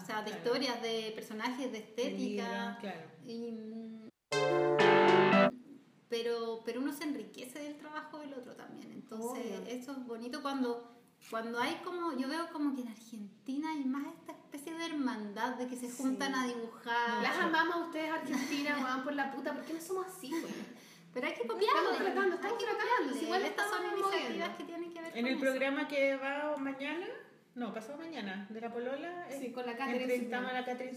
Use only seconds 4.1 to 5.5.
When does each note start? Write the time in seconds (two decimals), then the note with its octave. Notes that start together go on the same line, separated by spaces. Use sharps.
4.32 D3 G#4 C5
4.49 F4
4.80 G3 F4 G#4 A4
5.08 F#4
5.33 G3 B3 D5 E5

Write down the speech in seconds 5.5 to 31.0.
pero, pero uno se enriquece del trabajo del otro también. Entonces, Obvio. eso es bonito cuando... Cuando hay como, yo veo como que en Argentina hay más esta especie de hermandad de que se juntan a dibujar. Las amamos a ustedes, Argentina, weón, por la puta. ¿Por qué no somos así, weón? Pero hay que copiarlo. Estamos tratando, estamos tratando. Igual Estas son iniciativas que tienen que ver En con el eso. programa que va mañana, no, pasado mañana, de la Polola, Sí, eh, con la Catherine entrevistamos a la Catherine